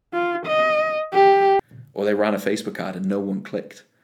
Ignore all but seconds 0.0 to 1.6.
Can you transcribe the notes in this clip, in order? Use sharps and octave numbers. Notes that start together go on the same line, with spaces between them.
F4
D#5
G4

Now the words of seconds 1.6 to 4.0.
or they ran a Facebook ad and no one clicked,